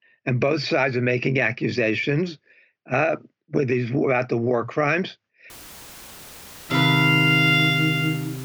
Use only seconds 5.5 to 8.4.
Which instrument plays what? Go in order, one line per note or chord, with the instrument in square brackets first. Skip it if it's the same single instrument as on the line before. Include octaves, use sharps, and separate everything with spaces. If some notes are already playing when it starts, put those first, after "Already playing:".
[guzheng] C3 B4 [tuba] D#3 [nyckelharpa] F5